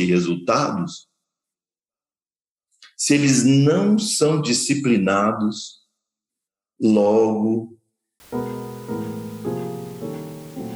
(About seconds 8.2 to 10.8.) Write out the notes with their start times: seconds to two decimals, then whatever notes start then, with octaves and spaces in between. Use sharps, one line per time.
8.32 B2 G#3 B3 A#4
8.88 A2 E3 G#3 B3 A#4
9.45 C3 F3 A#3 G#4
10.01 D#3 G3 A#3 C#4 A4
10.56 A#2 F#3 A3 C4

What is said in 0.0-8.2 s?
resultados, se eles não são disciplinados, logo